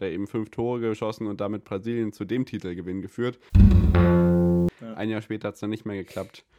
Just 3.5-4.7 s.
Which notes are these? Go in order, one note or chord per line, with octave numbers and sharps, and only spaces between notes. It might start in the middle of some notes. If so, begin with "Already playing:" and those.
G2
F2
F2
E2
F2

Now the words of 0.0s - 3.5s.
er eben fünf Tore geschossen und damit Brasilien zu dem Titelgewinn geführt.